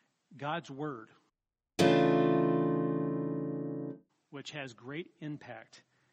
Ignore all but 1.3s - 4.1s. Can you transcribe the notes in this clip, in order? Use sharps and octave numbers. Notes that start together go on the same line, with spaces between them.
C#3 E3 A3 D4 D#4 F4